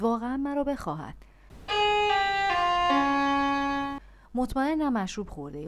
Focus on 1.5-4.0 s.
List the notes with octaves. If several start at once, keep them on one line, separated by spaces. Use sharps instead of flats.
G#4
G4
F4
C#4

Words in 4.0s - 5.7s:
مطمئنم مشروب خورده ای.